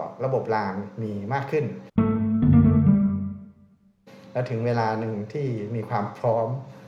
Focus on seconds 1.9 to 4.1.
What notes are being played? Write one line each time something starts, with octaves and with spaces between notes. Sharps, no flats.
G#2 A3
F#2 D3 B3
A#3
A3
G3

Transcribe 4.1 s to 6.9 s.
แล้วถึงเวลาหนึ่งที่มีความพร้อม